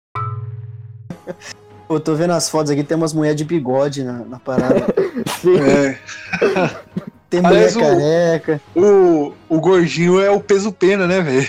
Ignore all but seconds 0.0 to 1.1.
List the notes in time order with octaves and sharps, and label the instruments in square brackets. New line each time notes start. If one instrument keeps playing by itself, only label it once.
[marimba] G#2 B2 E6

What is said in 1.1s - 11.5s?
Pô, tô vendo as fotos aqui, tem umas mulheres de bigode na, na parada. Sim, É. Tem mulher Aliás, o- careca. O, o gordinho é o peso pena, né, velho?